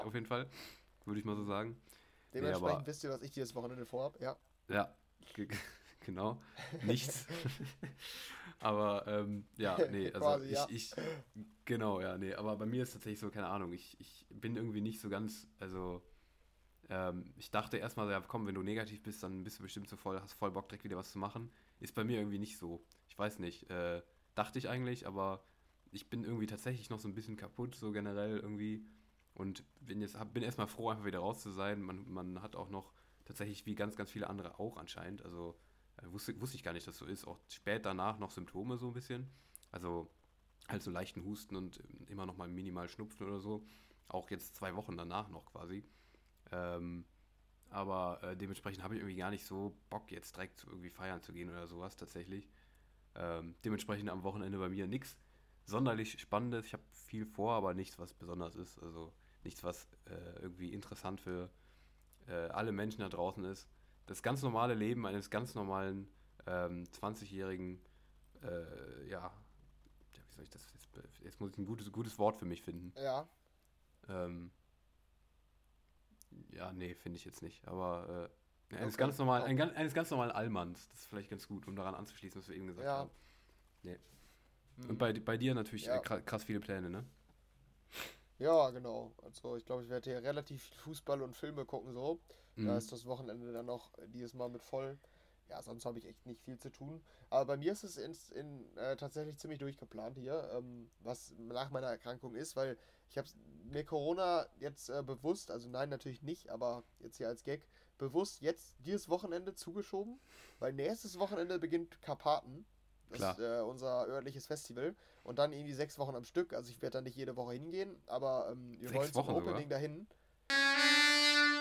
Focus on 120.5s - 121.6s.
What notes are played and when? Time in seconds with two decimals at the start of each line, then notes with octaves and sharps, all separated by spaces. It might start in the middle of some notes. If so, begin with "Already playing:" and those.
Already playing: C#4
120.75 D4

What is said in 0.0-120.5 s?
auf jeden Fall, würde ich mal so sagen. Dementsprechend aber- wisst ihr, was ich dieses Wochenende vorhab. Ja. Ja, ge- genau. Nichts. aber ähm, ja, nee, also Quasi, ich, ja. ich, genau, ja, nee, aber bei mir ist tatsächlich so, keine Ahnung, ich, ich bin irgendwie nicht so ganz, also ähm, ich dachte erstmal, ja, komm, wenn du negativ bist, dann bist du bestimmt so voll, hast voll Bock, direkt wieder was zu machen. Ist bei mir irgendwie nicht so. Ich weiß nicht, äh, dachte ich eigentlich, aber ich bin irgendwie tatsächlich noch so ein bisschen kaputt, so generell irgendwie. Und bin jetzt, hab- bin erstmal froh, einfach wieder raus zu sein. Man, man hat auch noch tatsächlich, wie ganz, ganz viele andere auch anscheinend, also äh, wusste, wusste ich gar nicht, dass so ist, auch spät danach noch Symptome so ein bisschen. Also halt so leichten Husten und ähm, immer noch mal minimal Schnupfen oder so. Auch jetzt zwei Wochen danach noch quasi. Ähm, aber äh, dementsprechend habe ich irgendwie gar nicht so Bock, jetzt direkt irgendwie feiern zu gehen oder sowas tatsächlich. Ähm, dementsprechend am Wochenende bei mir nichts sonderlich Spannendes. Ich habe viel vor, aber nichts, was besonders ist. Also nichts, was äh, irgendwie interessant für äh, alle Menschen da draußen ist. Das ganz normale Leben eines ganz normalen ähm, 20-jährigen äh, ja, ja, wie soll ich das jetzt, jetzt muss ich ein gutes, gutes Wort für mich finden. Ja. Ähm, ja, nee, finde ich jetzt nicht. Aber äh, eines, Okay. ganz normal, ein, ganz- eines ganz normalen Allmanns, das ist vielleicht ganz gut, um daran anzuschließen, was wir eben gesagt Ja. haben. Nee. Und bei, bei dir natürlich Ja. äh, krass, krass viele Pläne, ne? Ja, genau. Also ich glaube, ich werde hier relativ viel Fußball und Filme gucken so. Mhm. Da ist das Wochenende dann noch dieses Mal mit voll. Ja, sonst habe ich echt nicht viel zu tun. Aber bei mir ist es in, in, äh, tatsächlich ziemlich durchgeplant hier, ähm, was nach meiner Erkrankung ist, weil ich habe mir Corona jetzt äh, bewusst, also nein, natürlich nicht, aber jetzt hier als Gag, bewusst jetzt dieses Wochenende zugeschoben, weil nächstes Wochenende beginnt Karpaten. Das Klar. ist äh, unser örtliches Festival. Und dann irgendwie sechs Wochen am Stück. Also ich werde da nicht jede Woche hingehen, aber ähm, wir Sechs wollen zum Wochen sogar? Opening dahin.